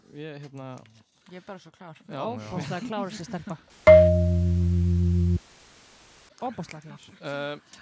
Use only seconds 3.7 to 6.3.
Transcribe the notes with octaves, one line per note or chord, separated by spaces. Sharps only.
F2 D#5